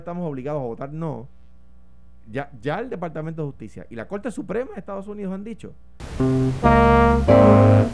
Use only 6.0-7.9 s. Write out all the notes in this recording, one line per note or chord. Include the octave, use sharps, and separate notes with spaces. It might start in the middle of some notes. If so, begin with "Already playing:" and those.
C3
C#2 A#3 A#4 D#5
G#2 A#3 C4 G#4 D5 E5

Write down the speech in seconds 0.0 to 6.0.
estamos obligados a votar no. Ya, ya el Departamento de Justicia y la Corte Suprema de Estados Unidos han dicho